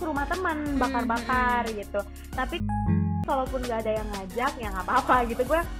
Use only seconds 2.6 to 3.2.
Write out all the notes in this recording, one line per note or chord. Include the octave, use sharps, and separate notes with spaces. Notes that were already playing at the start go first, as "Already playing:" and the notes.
Already playing: G#1 G#2 G#3
G#5
F#2 E3 G#3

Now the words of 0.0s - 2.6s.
ke rumah teman bakar-bakar gitu. Tapi